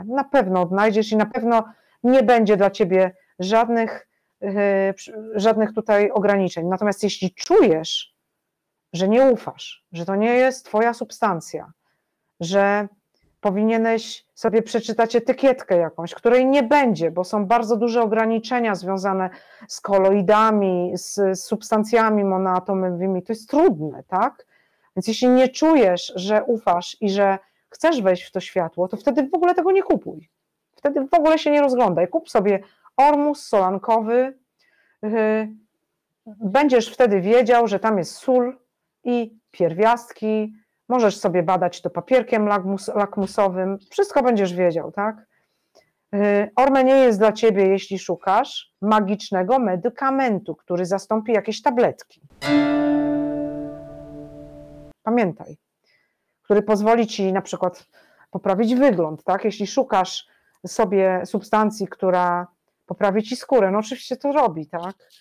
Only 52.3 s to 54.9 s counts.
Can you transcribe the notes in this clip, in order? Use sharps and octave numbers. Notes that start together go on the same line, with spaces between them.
D3 D4 E4 F5 A#5 B5